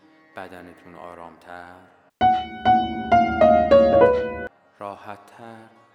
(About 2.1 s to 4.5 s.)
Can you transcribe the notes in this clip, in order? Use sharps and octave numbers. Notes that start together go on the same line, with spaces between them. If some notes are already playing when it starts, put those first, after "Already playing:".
F#5
F#5
F5
D#5
C#5
C#5
B4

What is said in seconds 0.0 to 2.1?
بدنتون آرامتر